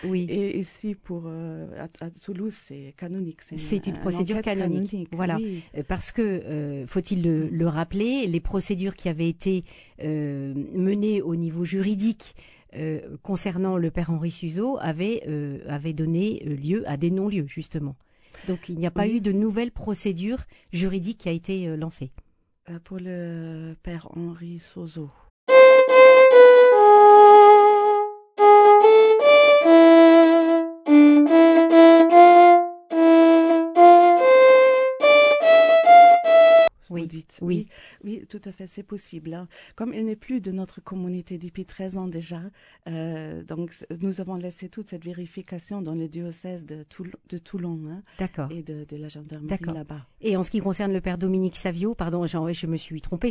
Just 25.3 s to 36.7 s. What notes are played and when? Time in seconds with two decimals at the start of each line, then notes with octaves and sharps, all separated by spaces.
25.50 C5
25.91 C5
26.32 B4
26.74 G#4
28.39 G#4
28.82 A4
29.22 D5
29.64 E4
30.88 D4
31.29 E4
31.71 E4
32.12 F4
32.94 E4
33.77 F4
34.19 C5
35.02 D5
35.43 E5
35.85 F5
36.26 E5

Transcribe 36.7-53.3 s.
Oui, Vous dites. oui. oui, oui, tout à fait, c'est possible. hein. Comme il n'est plus de notre communauté depuis 13 ans déjà, euh, donc nous avons laissé toute cette vérification dans le diocèse de, Toul- de Toulon hein, D'accord. et de, de la gendarmerie là-bas. Et en ce qui concerne le père Dominique Savio, pardon, j'en- je me suis trompée,